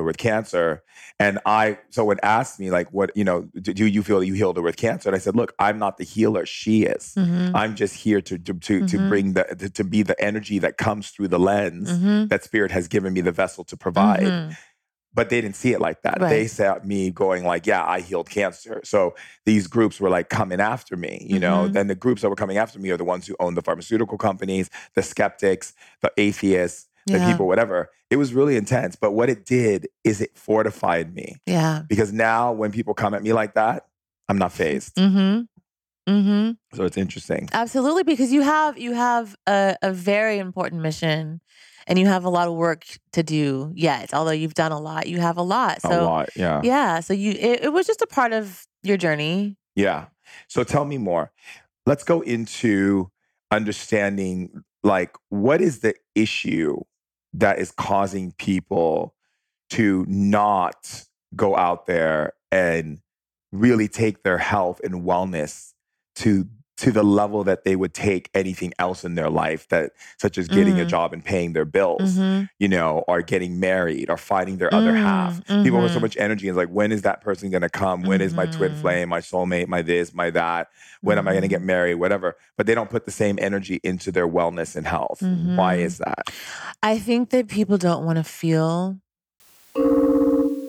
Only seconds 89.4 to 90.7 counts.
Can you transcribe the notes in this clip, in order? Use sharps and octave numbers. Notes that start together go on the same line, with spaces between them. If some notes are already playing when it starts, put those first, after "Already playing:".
C#4 D4 A#4 C5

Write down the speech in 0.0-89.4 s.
with cancer. And I, so when asked me, like, what, you know, do, do, you feel that you healed her with cancer? And I said, look, I'm not the healer. She is. Mm-hmm. I'm just here to, to, to, mm-hmm. to bring the, to, to, be the energy that comes through the lens mm-hmm. that spirit has given me the vessel to provide mm-hmm but they didn't see it like that. Right. They saw me going like, "Yeah, I healed cancer." So these groups were like coming after me, you mm-hmm. know. Then the groups that were coming after me are the ones who own the pharmaceutical companies, the skeptics, the atheists, the yeah. people, whatever. It was really intense. But what it did is it fortified me. Yeah. Because now when people come at me like that, I'm not phased. Mm-hmm. Mm-hmm. So it's interesting. Absolutely, because you have you have a, a very important mission and you have a lot of work to do yet. Although you've done a lot, you have a lot. So, a lot, yeah. Yeah. So you, it, it was just a part of your journey. Yeah. So tell me more. Let's go into understanding like what is the issue that is causing people to not go out there and really take their health and wellness to to the level that they would take anything else in their life that such as getting mm. a job and paying their bills mm-hmm. you know or getting married or finding their mm. other half mm-hmm. people have so much energy it's like when is that person going to come When mm-hmm. is my twin mm-hmm. flame my soulmate my this my that when am i going to get mm-hmm. married whatever but they don't put the same energy into their wellness and health why mm-hmm. is that i think that people don't want to feel